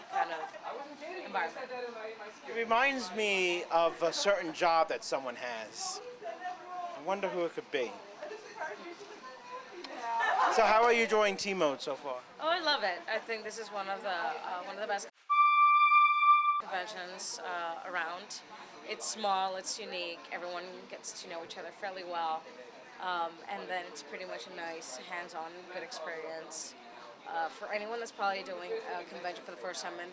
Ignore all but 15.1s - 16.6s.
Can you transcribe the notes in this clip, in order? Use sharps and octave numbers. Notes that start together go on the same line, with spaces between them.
D6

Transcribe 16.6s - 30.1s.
conventions uh, around. It's small, it's unique. Everyone gets to know each other fairly well, um, and then it's pretty much a nice, hands-on, good experience. Uh, for anyone that's probably doing a convention for the first time and